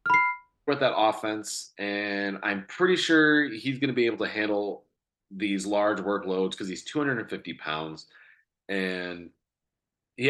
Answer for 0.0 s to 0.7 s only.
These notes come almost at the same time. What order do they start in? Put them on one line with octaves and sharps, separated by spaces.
F6 B5 C7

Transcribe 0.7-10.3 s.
with that offense. And I'm pretty sure he's going to be able to handle these large workloads because he's 250 pounds. And he